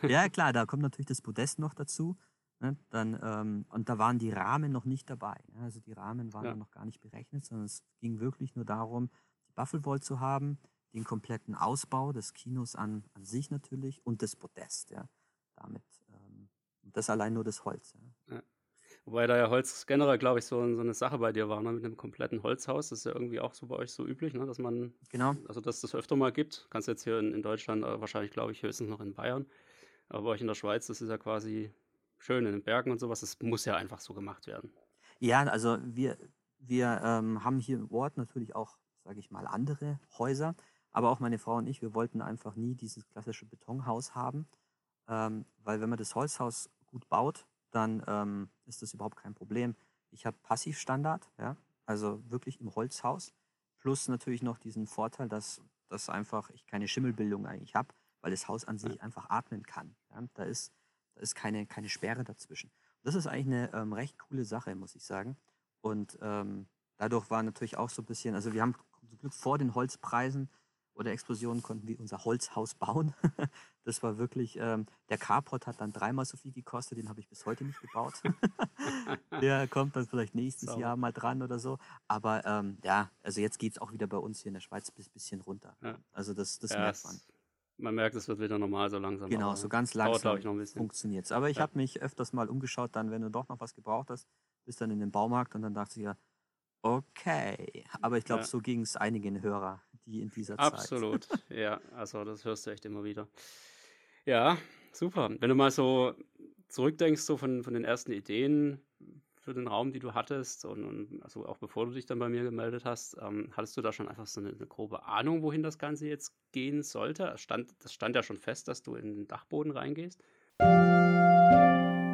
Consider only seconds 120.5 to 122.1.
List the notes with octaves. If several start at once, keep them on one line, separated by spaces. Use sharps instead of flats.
F3 G4 D5 F5
C4 D5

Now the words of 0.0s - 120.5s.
Ja, klar, da kommt natürlich das Podest noch dazu. Ne? Dann, ähm, und da waren die Rahmen noch nicht dabei. Ne? Also die Rahmen waren ja. noch gar nicht berechnet, sondern es ging wirklich nur darum, die Buffelwall zu haben, den kompletten Ausbau des Kinos an, an sich natürlich und das Podest. Ja? Damit, ähm, das allein nur das Holz. Ja? ja. Wobei da ja Holz generell, glaube ich, so, so eine Sache bei dir war, ne? mit einem kompletten Holzhaus. Das ist ja irgendwie auch so bei euch so üblich, ne? dass man, genau. also dass das öfter mal gibt. Kannst jetzt hier in, in Deutschland, äh, wahrscheinlich glaube ich höchstens noch in Bayern. Aber bei euch in der Schweiz, das ist ja quasi schön in den Bergen und sowas. Das muss ja einfach so gemacht werden. Ja, also wir, wir ähm, haben hier im Ort natürlich auch, sage ich mal, andere Häuser. Aber auch meine Frau und ich, wir wollten einfach nie dieses klassische Betonhaus haben. Ähm, weil wenn man das Holzhaus gut baut, dann ähm, ist das überhaupt kein Problem. Ich habe Passivstandard, ja, also wirklich im Holzhaus, plus natürlich noch diesen Vorteil, dass, dass einfach ich keine Schimmelbildung eigentlich habe, weil das Haus an sich einfach atmen kann. Ja. Da ist, da ist keine, keine Sperre dazwischen. Das ist eigentlich eine ähm, recht coole Sache, muss ich sagen. Und ähm, dadurch war natürlich auch so ein bisschen, also wir haben zum Glück vor den Holzpreisen oder Explosionen konnten wir unser Holzhaus bauen. das war wirklich, ähm, der Carport hat dann dreimal so viel gekostet, den habe ich bis heute nicht gebaut. der kommt dann vielleicht nächstes Sauber. Jahr mal dran oder so. Aber ähm, ja, also jetzt geht es auch wieder bei uns hier in der Schweiz ein bisschen runter. Ja. Also das, das ja, merkt man. Man merkt, es wird wieder normal so langsam. Genau, so ganz langsam funktioniert es. Aber ich ja. habe mich öfters mal umgeschaut, dann, wenn du doch noch was gebraucht hast, bist dann in den Baumarkt und dann dachte ich ja, Okay, aber ich glaube, so ging es einigen Hörer, die in dieser Zeit. Absolut, ja, also das hörst du echt immer wieder. Ja, super. Wenn du mal so zurückdenkst, so von, von den ersten Ideen für den Raum, die du hattest, und, und also auch bevor du dich dann bei mir gemeldet hast, ähm, hattest du da schon einfach so eine, eine, grobe Ahnung, wohin das Ganze jetzt gehen sollte? Das stand, das stand ja schon fest, dass du in den Dachboden reingehst.